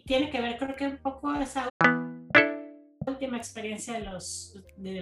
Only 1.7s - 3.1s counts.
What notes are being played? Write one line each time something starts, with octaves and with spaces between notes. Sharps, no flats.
E3 B3
D4 E4 A4